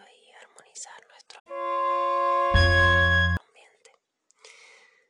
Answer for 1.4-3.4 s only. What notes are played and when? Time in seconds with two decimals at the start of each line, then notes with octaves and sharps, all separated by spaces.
1.51 F4 C#5
2.54 F2 G#6